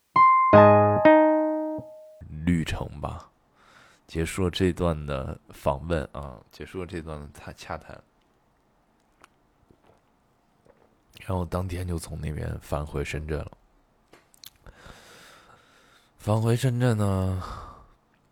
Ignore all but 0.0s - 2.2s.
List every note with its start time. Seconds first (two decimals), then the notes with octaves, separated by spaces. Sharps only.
0.16 C6
0.53 G#2 G#3 D#5 G#5 A5
1.05 D#4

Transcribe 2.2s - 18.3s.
旅程吧，结束了这段的访问啊，结束了这段的洽洽谈，然后当天就从那边返回深圳了。返回深圳呢，